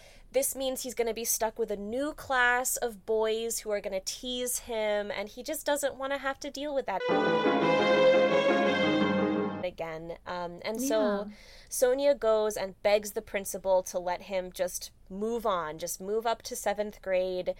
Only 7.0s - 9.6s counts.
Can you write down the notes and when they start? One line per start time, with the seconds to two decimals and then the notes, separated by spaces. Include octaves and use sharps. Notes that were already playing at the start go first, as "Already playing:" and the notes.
Already playing: B4
7.09 F3 A3 D4 G4
7.26 E3
7.44 G#3 C#4 F4
7.61 E3 C5
7.79 G#3 C#4 F4
7.96 E3
8.14 G#3 C#4 F4
8.32 E3 C#5
8.48 G#3 C#4 F4
8.66 G2 C5
8.83 D#3 G#3
9.01 G2
9.18 D#3 G#3
9.36 G2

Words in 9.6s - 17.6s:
again. Um, and so Yeah. Sonia goes and begs the principal to let him just move on, just move up to seventh grade.